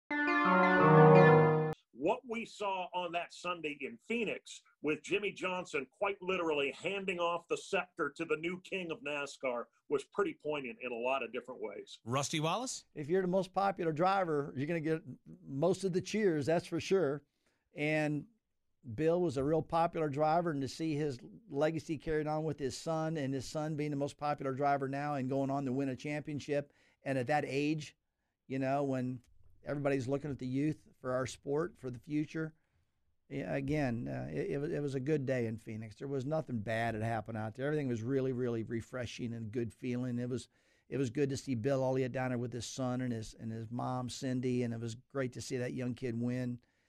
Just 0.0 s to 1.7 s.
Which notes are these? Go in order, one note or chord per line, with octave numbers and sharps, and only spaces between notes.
D4
F4
F#3
D4
D#3 F#3
B3
F4